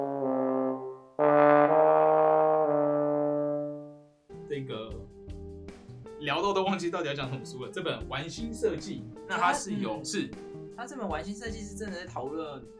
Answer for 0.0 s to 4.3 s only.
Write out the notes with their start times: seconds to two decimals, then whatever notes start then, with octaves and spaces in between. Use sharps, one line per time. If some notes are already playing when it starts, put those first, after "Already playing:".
Already playing: C#3
0.22 C3
1.19 D3
1.68 D#3
2.65 D3